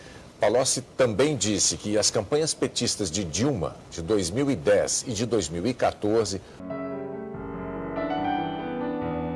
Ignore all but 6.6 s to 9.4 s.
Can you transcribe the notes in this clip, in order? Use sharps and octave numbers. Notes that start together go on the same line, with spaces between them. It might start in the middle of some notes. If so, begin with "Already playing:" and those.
Already playing: F#2 A3 C#4
C#3 E5
G3
A3
F#1
F#2
E3
D4 E5
F#5
G2
G5
E3
B3
D4
E2